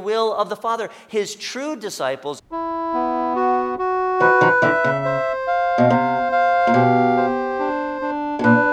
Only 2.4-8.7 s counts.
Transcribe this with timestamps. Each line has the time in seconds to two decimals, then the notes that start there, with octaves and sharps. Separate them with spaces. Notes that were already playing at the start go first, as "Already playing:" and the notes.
2.51 E4
2.94 B3
3.36 F#4
3.78 F#4
4.20 D#3 F3 B4
4.41 D#3 F3
4.62 D3 E3 E5
4.84 C#3
5.05 C5
5.47 F5
5.78 B2
5.90 C3 C5
6.32 F5
6.67 A#2
6.74 B2 G4
7.17 C5
7.60 D4
8.02 D4
8.39 B2
8.44 A#2 B4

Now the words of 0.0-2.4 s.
will of the Father. His true disciples